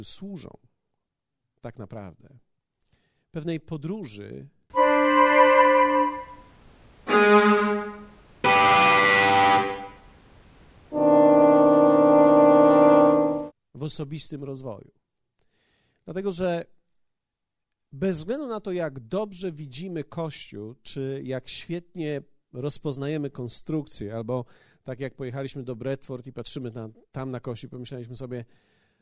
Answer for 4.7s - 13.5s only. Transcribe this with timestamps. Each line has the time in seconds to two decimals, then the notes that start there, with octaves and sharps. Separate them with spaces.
4.75 D4 C5 B5
7.07 G#3
8.45 G4 B4
10.92 B2 D#3 C4 D4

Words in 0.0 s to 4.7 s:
służą tak naprawdę pewnej podróży